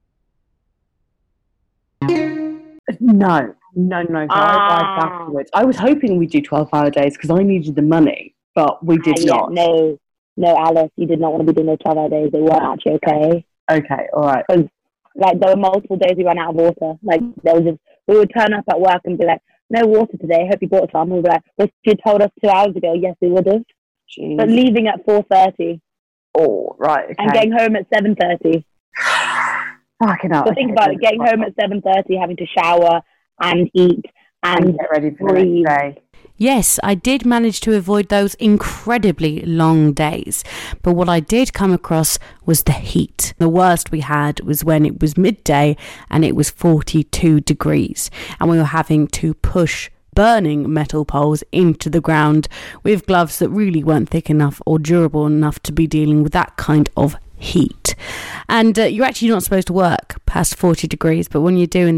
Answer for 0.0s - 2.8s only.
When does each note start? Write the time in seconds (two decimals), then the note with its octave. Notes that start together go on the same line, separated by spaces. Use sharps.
2.02 C#3
2.09 F4
2.15 D#4